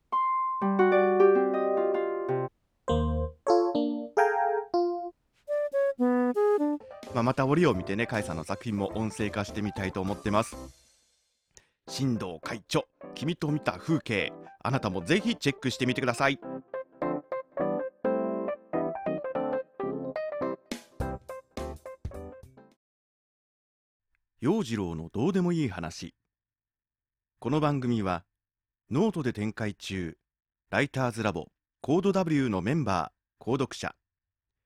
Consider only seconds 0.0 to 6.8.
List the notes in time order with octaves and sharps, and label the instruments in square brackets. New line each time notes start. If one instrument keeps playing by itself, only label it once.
[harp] C6
G3
F#4
D5
G4
C4
D#5
F4
F4
C3
[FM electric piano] D#2 A#3 C5
F4 A4 C#5
A#3 D4
G#4 A4 F5 G5 G#5 A#5
F4
[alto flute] D5
C#5
B3
G#4
D4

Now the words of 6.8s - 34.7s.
まあ、また折を見てね、甲斐さんの作品も音声化してみたいと思ってます。新藤会長、君と見た風景、あなたもぜひチェックしてみてください。陽次郎のどうでもいい話。この番組は、ノートで展開中、ライターズラボ、コード W のメンバー、購読者、